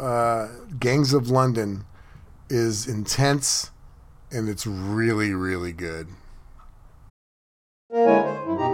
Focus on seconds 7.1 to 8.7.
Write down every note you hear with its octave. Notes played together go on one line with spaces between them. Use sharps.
A#3 A#4
D3 G#3 E4 C#5 G#5
C5
F#2 E4
B2 D#4 G4 A#5